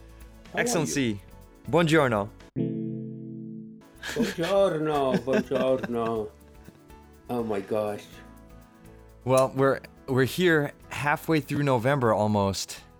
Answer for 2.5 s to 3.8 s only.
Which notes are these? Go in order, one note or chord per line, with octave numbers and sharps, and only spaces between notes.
C3 E3 A3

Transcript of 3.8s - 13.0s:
Buongiorno, buongiorno. oh my gosh. Well, we're we're here halfway through November almost.